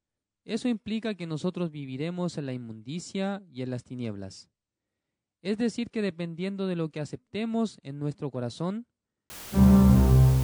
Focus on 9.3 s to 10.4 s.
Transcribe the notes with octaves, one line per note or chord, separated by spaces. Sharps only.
D2 C3 G3
C2 C3